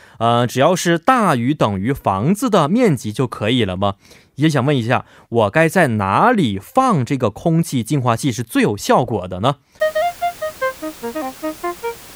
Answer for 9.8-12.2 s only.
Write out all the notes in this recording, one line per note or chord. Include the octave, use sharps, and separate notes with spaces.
D#5
D#5
F5
F5
D#5
C5
D#4
A#3
D#4
C4
D#4
F4
A#4